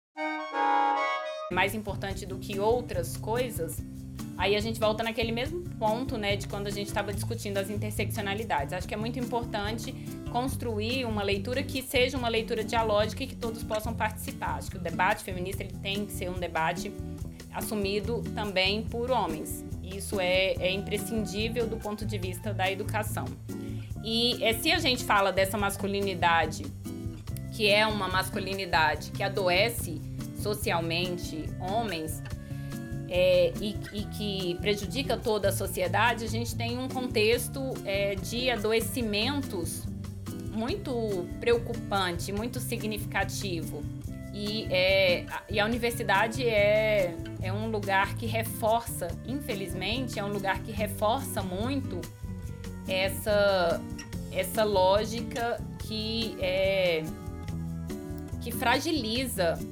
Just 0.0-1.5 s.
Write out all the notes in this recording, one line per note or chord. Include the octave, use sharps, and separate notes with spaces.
D#4 F#5 G5 A#5
C#6
D4 E4 G#4 A#4 B4 C#5
C#5 D#5 F#5 B5 C#6
D#5 D#6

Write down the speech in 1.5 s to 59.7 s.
mais importante do que outras coisas, aí a gente volta naquele mesmo ponto, né, de quando a gente estava discutindo as interseccionalidades. Acho que é muito importante construir uma leitura que seja uma leitura dialógica e que todos possam participar. Acho que o debate feminista ele tem que ser um debate assumido também por homens. Isso é, é imprescindível do ponto de vista da educação. E é, se a gente fala dessa masculinidade, que é uma masculinidade que adoece socialmente homens é, e, e, que prejudica toda a sociedade, a gente tem um contexto é, de adoecimentos muito preocupante, muito significativo. E, é, e a universidade é, é um lugar que reforça, infelizmente, é um lugar que reforça muito essa, essa lógica que, é, que fragiliza